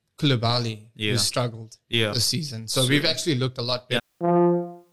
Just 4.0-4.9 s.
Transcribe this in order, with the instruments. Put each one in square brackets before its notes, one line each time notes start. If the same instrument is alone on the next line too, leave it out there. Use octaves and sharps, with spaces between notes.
[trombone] F3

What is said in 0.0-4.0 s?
Koulibaly. Yeah. who struggled Yeah. this season. So, we've actually looked a lot better.